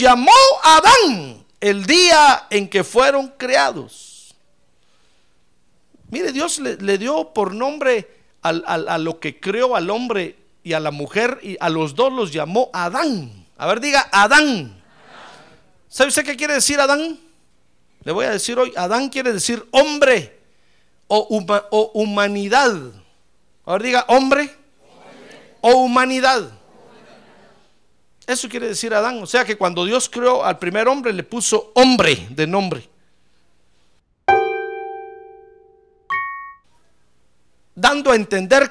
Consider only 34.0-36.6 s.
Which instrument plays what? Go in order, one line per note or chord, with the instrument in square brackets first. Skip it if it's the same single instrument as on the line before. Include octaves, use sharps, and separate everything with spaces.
[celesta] F#4 G4 A4 [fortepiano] G5
[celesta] C#6 A#6 C#7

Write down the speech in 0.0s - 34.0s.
llamó Adán el día en que fueron creados. Mire, Dios le, dio por nombre a lo que creó al hombre y a la mujer, y a los dos los llamó Adán. A ver, diga Adán. ¿Sabe usted qué quiere decir Adán? Le voy a decir hoy, Adán quiere decir hombre o, humanidad. A ver, diga hombre o humanidad. Eso quiere decir Adán. O sea que cuando Dios creó al primer hombre le puso hombre de nombre.